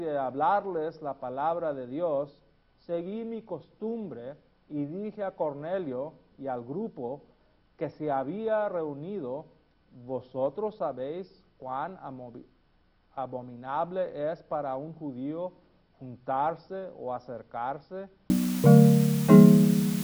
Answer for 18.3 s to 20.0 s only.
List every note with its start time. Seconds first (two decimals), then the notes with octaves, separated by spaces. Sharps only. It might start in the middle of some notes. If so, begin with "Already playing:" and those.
Already playing: F#3 B3 D#4
18.64 D3 F#3 A3
19.29 E3 G3 A#3 D#4 G#4